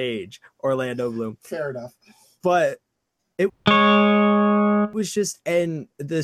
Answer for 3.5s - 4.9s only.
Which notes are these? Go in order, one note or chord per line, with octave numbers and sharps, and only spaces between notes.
G#3 C#5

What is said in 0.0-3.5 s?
age, Orlando Bloom. Fair enough. But it